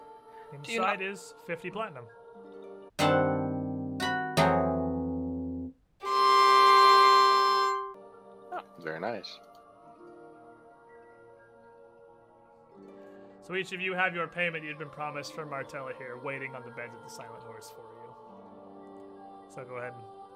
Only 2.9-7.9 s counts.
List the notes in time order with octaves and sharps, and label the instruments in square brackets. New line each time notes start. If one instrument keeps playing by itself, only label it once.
[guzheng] G2 D#3 C4 F#5 A5
F#4 B5
F2 E3 F#3 G#4
[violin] G4 C6